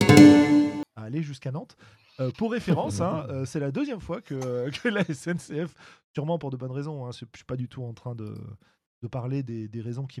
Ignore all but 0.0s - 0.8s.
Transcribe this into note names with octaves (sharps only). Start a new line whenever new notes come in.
F#3
D3
D4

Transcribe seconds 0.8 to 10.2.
à aller jusqu'à Nantes? Pour référence, hein, c'est la deuxième fois que, que la SNCF, sûrement pour de bonnes raisons, hein, je ne suis pas du tout en train de, de parler des, des raisons qui